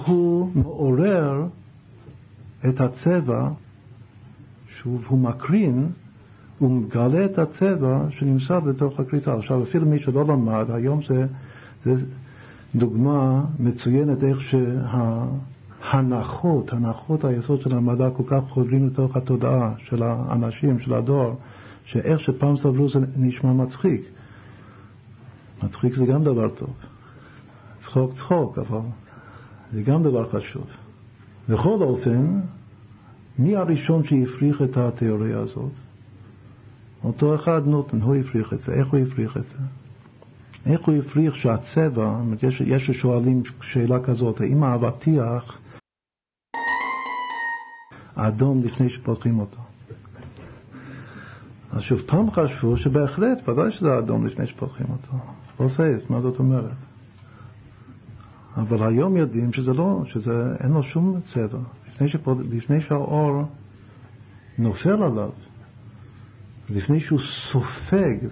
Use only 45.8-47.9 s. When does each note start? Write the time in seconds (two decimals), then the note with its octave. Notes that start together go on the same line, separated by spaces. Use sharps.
46.54 A#5
46.68 B5
46.80 C6
47.06 B5
47.30 A#5